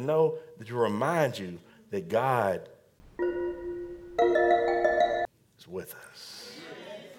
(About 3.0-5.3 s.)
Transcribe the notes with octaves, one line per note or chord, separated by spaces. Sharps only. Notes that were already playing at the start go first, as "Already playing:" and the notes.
F4 C5
F4 A#4 F5
D#5
F5
G5
D#5
F5